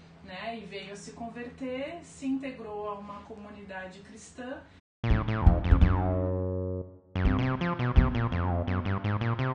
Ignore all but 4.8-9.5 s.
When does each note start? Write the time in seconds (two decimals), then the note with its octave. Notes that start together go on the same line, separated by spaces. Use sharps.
5.04 A#2
5.10 A2 D4
5.28 A2
5.41 E2
5.46 F2 D#4
5.64 F2
5.71 C#4
5.81 F#2 D4
7.16 F#2
7.25 G2 C4
7.39 B2
7.43 C3
7.61 F3
7.79 B2
7.96 C3 B3
8.15 A#2
8.32 F2
8.45 F#2
8.50 F2
8.67 F#2
8.85 G2
9.04 G#2
9.21 A#2
9.39 C3